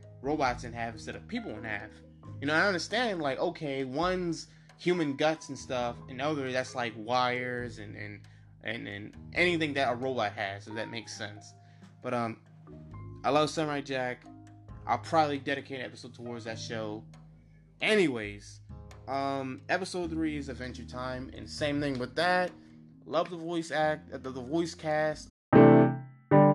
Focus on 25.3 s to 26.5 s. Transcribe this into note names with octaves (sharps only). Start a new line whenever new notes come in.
C3 E3 A3 D4
D3 G3